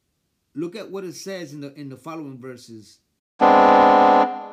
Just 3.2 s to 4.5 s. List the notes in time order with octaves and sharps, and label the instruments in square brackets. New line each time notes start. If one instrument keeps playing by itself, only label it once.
[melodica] G#3 B3 C4 D4